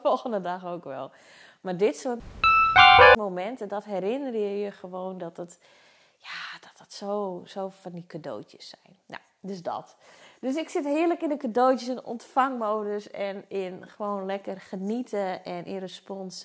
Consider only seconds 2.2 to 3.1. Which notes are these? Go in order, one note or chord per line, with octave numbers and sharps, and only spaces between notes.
E6
F#5 G5 C6 D6 F6
B4 C5 D5 G#5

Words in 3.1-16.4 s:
momenten, dat herinner je je gewoon dat het, ja, dat dat zo, zo van die cadeautjes zijn. Nou, dus dat. Dus ik zit heerlijk in de cadeautjes en ontvangmodus en in gewoon lekker genieten en in respons